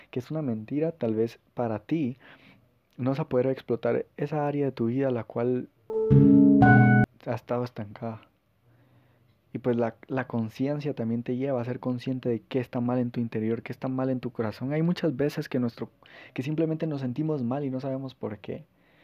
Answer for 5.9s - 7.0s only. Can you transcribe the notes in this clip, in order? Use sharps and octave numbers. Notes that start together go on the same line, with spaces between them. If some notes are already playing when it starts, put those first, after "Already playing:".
Already playing: A4
C#3 G#3
B2 G#3 F#5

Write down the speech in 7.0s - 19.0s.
ha estado estancada. Y pues la, la conciencia también te lleva a ser consciente de qué está mal en tu interior, qué está mal en tu corazón. Hay muchas veces que, nuestro, que simplemente nos sentimos mal y no sabemos por qué.